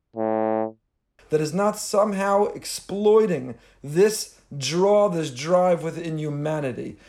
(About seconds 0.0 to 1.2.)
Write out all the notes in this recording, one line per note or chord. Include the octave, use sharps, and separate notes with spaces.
A2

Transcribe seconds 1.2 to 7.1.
that is not somehow exploiting this draw this drive within humanity,